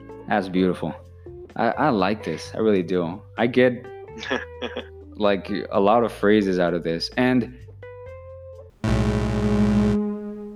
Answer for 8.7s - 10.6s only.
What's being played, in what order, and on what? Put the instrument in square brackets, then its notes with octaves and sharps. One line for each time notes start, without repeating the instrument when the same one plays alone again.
[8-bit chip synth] B1 A2 [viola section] G#3